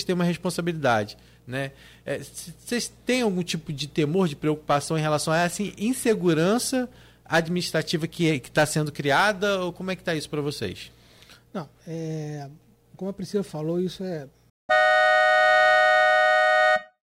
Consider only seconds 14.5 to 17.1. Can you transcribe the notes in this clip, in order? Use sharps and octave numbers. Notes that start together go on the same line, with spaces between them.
D#5 F#5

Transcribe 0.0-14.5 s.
têm uma responsabilidade, né? É, vocês têm algum tipo de temor, de preocupação em relação a essa insegurança administrativa que é, está sendo criada? Ou como é que está isso para vocês? Não, é, como a Priscila falou, isso é,